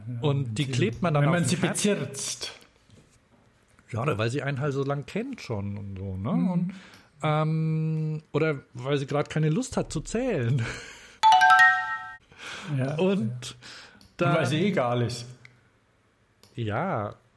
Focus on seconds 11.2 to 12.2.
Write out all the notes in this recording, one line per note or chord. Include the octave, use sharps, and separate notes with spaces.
A5
F#5
G6
E6
A#6